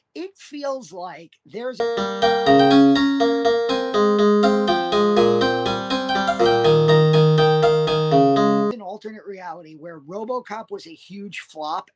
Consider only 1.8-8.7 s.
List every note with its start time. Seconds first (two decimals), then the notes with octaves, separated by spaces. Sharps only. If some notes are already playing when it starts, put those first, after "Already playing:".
Already playing: A#3
1.97 G3
2.22 A#3 G5
2.47 C#3 A#5
2.59 G5
2.71 C#4 G#5
2.96 C#4 A#5
3.20 A#3
3.45 A#3
3.69 C4 G#5
3.94 G#3
4.19 G#3
4.43 C4 F5
4.68 F3 G5
4.92 G#3 G#5
5.17 A#2 G#5
5.41 C4 G5
5.66 G3 G#5
5.90 C4 G#5
6.09 G5
6.15 G3
6.28 F5
6.40 A#2
6.46 G5
6.65 D#3 G#5
6.88 D#3 A#5
7.13 D#3 G#5
7.38 D#3 G5
7.63 D#3 F5
7.87 D#3 G#5
8.12 C#3
8.36 G#3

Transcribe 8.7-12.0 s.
an alternate reality where RoboCop was a huge flop